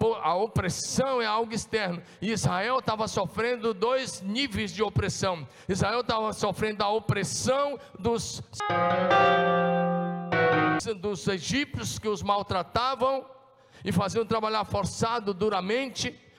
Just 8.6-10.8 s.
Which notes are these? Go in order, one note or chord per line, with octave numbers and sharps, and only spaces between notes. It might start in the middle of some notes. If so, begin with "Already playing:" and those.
Already playing: G#4
F3
F#3
F3 G4
E3 F#4
D#3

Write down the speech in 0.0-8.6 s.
a opressão é algo externo. E Israel estava sofrendo dois níveis de opressão. Israel estava sofrendo a opressão dos,